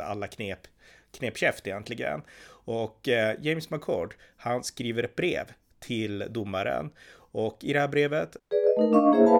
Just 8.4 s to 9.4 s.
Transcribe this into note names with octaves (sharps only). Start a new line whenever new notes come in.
G#4 B4 D5
B4 D#5
A3 D#4 A#4
D4 D#5 F5 C#6
A#3 E4 G#4 C5 C#5 E5
B4 F5 A5 B5